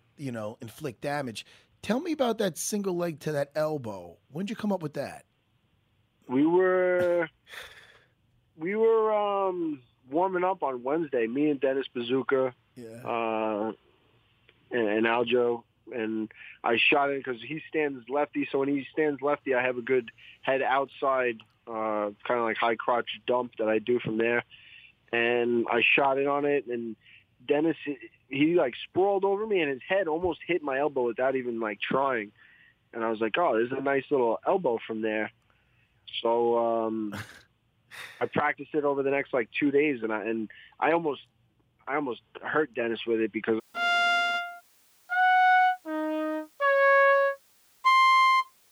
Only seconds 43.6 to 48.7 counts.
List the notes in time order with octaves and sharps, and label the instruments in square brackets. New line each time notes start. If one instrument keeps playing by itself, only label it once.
[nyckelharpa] F5
[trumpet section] F#5
D#4
C#5
[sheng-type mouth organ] C6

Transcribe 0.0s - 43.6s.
you know, inflict damage, tell me about that single leg to that elbow. When'd you come up with that? We were we were um, warming up on Wednesday. Me and Dennis Buzukja, Yeah. uh, and, and Aljo, and I shot it because he stands lefty. So when he stands lefty, I have a good head outside, uh, kind of like high crotch dump that I do from there. And I shot it on it, and Dennis he like sprawled over me, and his head almost hit my elbow without even like trying. And I was like, "Oh, there's a nice little elbow from there." So um, I practiced it over the next like two days, and I and I almost I almost hurt Dennis with it because